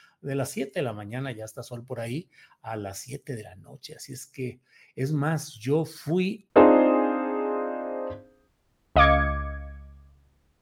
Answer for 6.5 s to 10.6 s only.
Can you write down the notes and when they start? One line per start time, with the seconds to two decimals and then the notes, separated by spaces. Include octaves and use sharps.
6.56 C4 D4 D#4 F4 G#4 C5
8.96 C#2 D#5 F5 D6 G#6 C#7